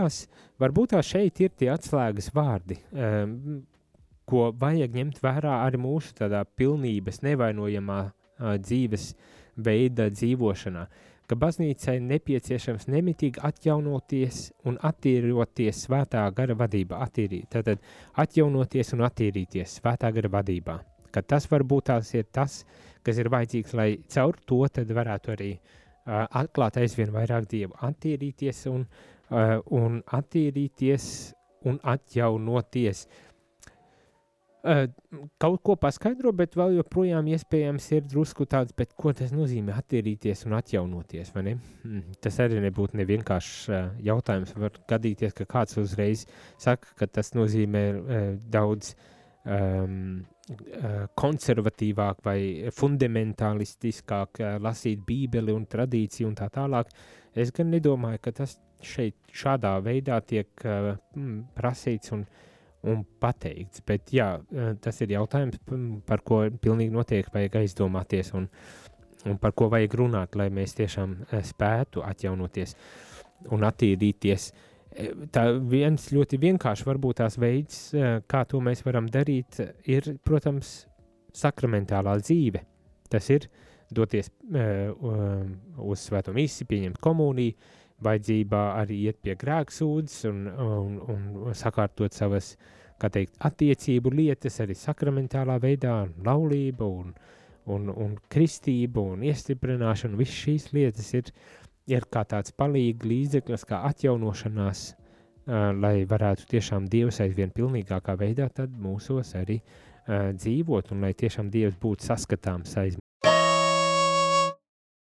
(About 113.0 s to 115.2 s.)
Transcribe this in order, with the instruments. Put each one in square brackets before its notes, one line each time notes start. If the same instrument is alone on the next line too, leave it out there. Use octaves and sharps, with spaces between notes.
[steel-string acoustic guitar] E3 D#5 A#5 [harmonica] C#5